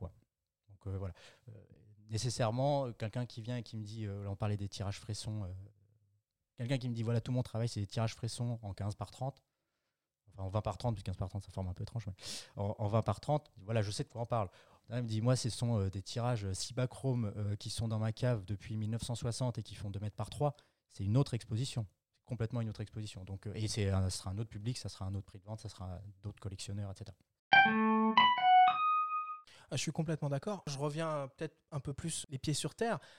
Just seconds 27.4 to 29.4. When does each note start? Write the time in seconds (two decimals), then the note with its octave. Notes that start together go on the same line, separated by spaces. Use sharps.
27.53 G5
27.65 A3
28.17 B5
28.38 F#5
28.68 D#6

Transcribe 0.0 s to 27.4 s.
Quoi. Donc euh, voilà. nécessairement, quelqu'un qui vient et qui me dit, on parlait des tirages frissons, quelqu'un qui me dit, voilà, tout mon travail, c'est des tirages frissons en 15 par 30. Enfin, en 20 par 30, puis 15 par 30, ça forme un peu étrange. Mais en, 20 par 30, voilà, je sais de quoi on parle. Il me dit, moi, ce sont des tirages Cibachrome qui sont dans ma cave depuis 1960 et qui font 2 mètres par 3. C'est une autre exposition complètement une autre exposition. Donc, euh, et ça sera un autre public, ça sera un autre prix de vente, ça sera d'autres collectionneurs, etc.